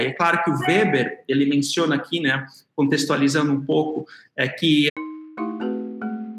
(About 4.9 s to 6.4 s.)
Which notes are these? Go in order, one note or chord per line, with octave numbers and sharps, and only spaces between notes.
D#4
A3 D#4 E4 G4 F5
A3 C4 F#4 G#4 B4
G#3 A3 G#4